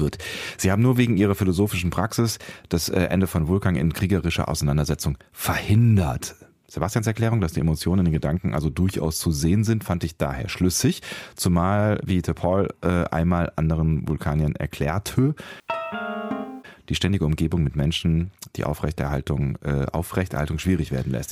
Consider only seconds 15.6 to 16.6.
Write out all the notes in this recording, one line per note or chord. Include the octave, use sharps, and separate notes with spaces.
D#5 E5 A#5
G#3 A3 F5
C4